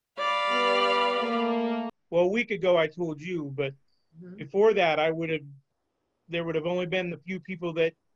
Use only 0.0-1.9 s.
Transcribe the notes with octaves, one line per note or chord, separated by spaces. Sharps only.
D5 F5 B5
G3 B3
A3 A#3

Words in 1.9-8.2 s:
Well, a week ago I told you, but mm-hmm. before that I would have there would have only been the few people that